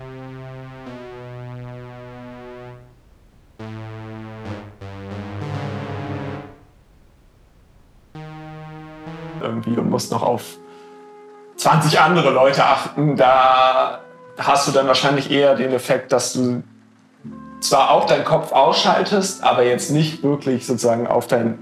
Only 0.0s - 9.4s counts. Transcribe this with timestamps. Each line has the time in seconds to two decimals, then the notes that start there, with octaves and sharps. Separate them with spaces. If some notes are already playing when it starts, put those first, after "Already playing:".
Already playing: C3
0.86 B2
3.59 A2
4.45 G2
4.50 G#2
4.81 G2
5.11 G#2
5.41 D3
5.54 C#3
5.66 D3
8.15 D#3
9.06 E3